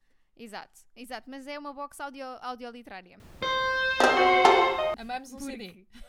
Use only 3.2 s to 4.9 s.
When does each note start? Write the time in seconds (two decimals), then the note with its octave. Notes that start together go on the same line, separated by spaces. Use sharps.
3.42 C5
4.00 F3 C4
4.17 F#4
4.45 F4 G4 A4
4.78 D#5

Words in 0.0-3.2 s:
Exato, exato, mas é uma box audio, audioliterária.